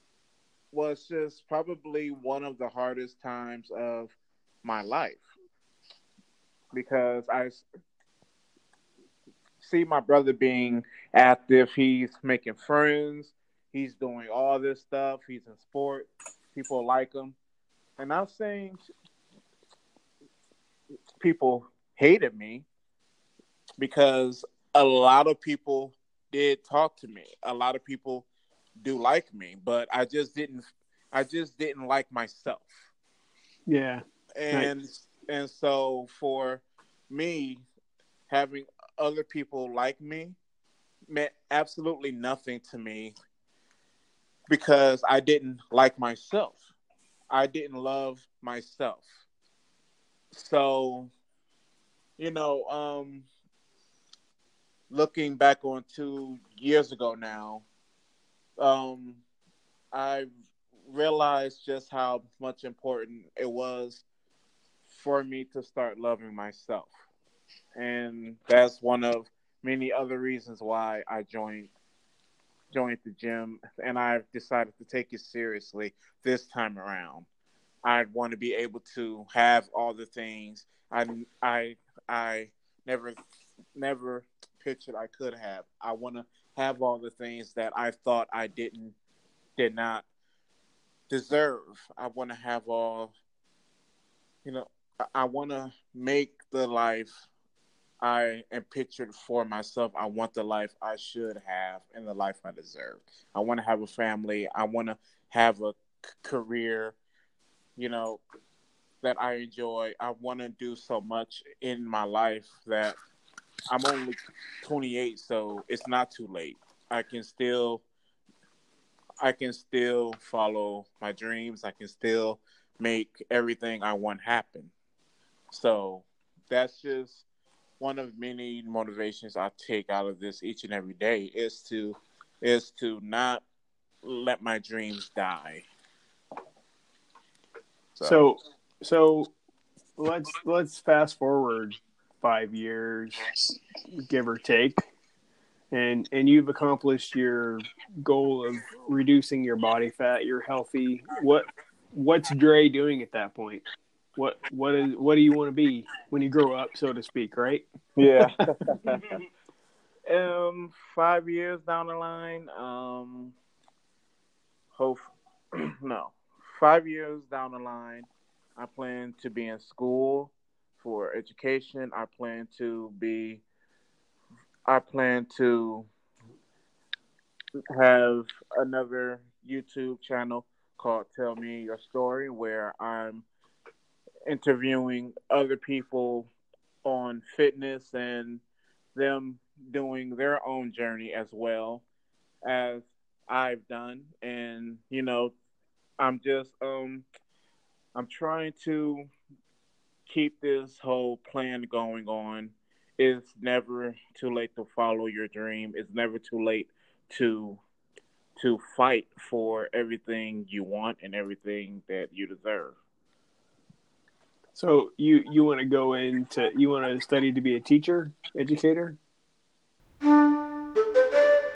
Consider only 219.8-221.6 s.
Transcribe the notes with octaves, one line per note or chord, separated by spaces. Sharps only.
D4
A4
C5
D5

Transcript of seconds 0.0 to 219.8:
was just probably one of the hardest times of my life because I see my brother being active. He's making friends. He's doing all this stuff. He's in sport. People like him. And I'm saying people hated me because a lot of people did talk to me. A lot of people do like me, but I just didn't I just didn't like myself. Yeah. And Nice. and so for me having other people like me meant absolutely nothing to me because I didn't like myself. I didn't love myself. So, you know, um, looking back on two years ago now, um, I realized just how much important it was for me to start loving myself. And that's one of many other reasons why I joined joined the gym and I've decided to take it seriously this time around. I want to be able to have all the things I I I never never pictured I could have. I want to have all the things that I thought I didn't did not deserve. I want to have all you know I- want to make the life I am pictured for myself. I want the life I should have and the life I deserve. I want to have a family. I want to have a career, you know, that I enjoy. I want to do so much in my life that I'm only 28, so it's not too late. I can still I can still follow my dreams. I can still make everything I want happen. So that's just one of many motivations I take out of this each and every day is to is to not let my dreams die. So, so let's let's fast forward five years, give or take, and and you've accomplished your goal of reducing your body fat. You're healthy. What what's Dre doing at that point? What what is what do you want to be when you grow up, so to speak? Right? Yeah. um, five years down the line, um, hope no, five years down the line, I plan to be in school for education. I plan to be. I plan to have another YouTube channel called Tell Me Your Story, where I'm interviewing other people on fitness and them doing their own journey as well as I've done. And, you know, I'm just um I'm trying to keep this whole plan going on. It's never too late to follow your dream. It's never too late to to fight for everything you want and everything that you deserve. So you you want to go into you want to study to be a teacher, educator?